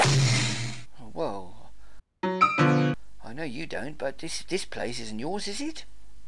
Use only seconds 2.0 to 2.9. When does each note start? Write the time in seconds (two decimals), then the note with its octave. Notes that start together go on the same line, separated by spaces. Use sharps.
2.23 F#3
2.41 D#6 E6 D7
2.58 B2 D3 F3 B3